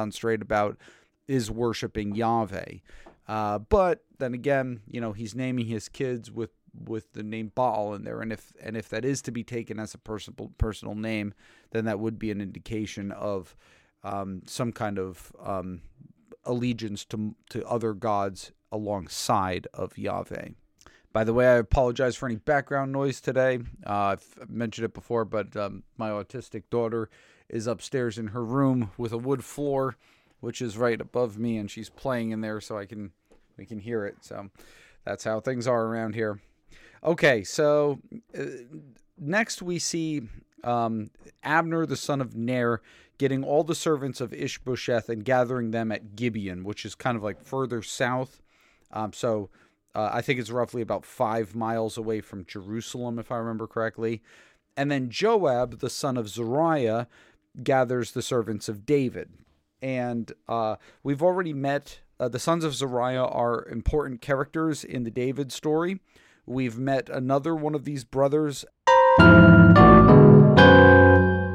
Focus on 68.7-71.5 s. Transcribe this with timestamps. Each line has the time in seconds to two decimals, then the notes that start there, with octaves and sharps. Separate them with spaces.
68.87 C5 A#5 B5
69.18 E2 G#2 F3 E4 F6
69.76 A1 A2 F#4 D5
70.08 B2 D3 G#3
70.56 F#2 F#4 B4 C5 G#5 G6